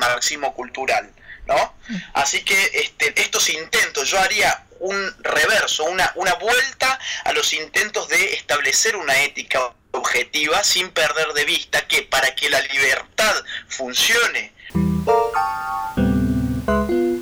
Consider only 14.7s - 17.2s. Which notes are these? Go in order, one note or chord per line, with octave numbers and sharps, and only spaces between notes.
E2 E3 G3
A4 A#4 D5 F5 A#5 D6
G5 A5 C#6 D#6 F6
D2 A2 C3 G3 B3 C4
C#2 G#3 B4 E5 C6 F#6
B3 F4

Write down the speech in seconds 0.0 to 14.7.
marxismo cultural. ¿no? Así que este, estos intentos, yo haría un reverso, una, una vuelta a los intentos de establecer una ética objetiva sin perder de vista que para que la libertad funcione